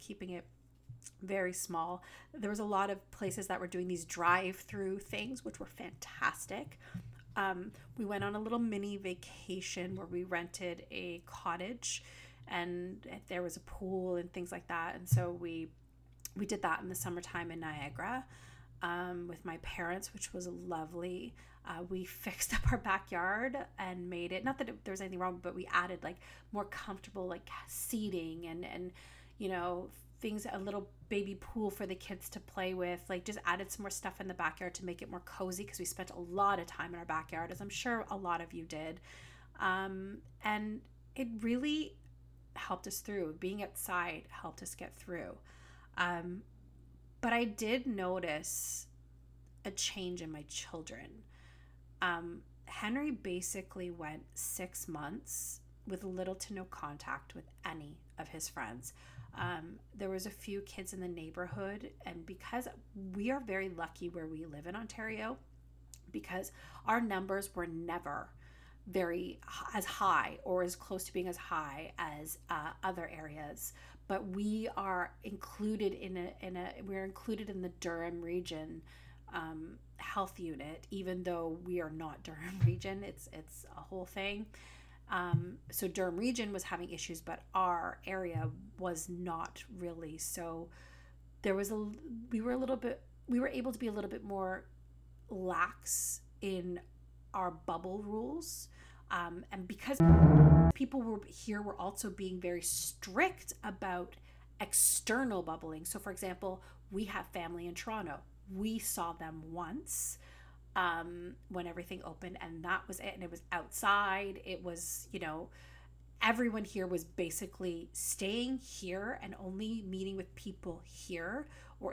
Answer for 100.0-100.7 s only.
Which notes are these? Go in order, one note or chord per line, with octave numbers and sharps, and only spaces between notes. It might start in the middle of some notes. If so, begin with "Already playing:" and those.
Already playing: E3
D#2
D3
D#2